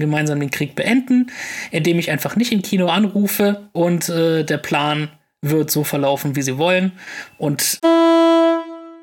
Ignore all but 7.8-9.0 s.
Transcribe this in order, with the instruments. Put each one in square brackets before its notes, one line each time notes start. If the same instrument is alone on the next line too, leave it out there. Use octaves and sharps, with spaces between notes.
[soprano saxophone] E4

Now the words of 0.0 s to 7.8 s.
gemeinsam den Krieg beenden, indem ich einfach nicht im Kino anrufe und äh, der Plan wird so verlaufen, wie sie wollen und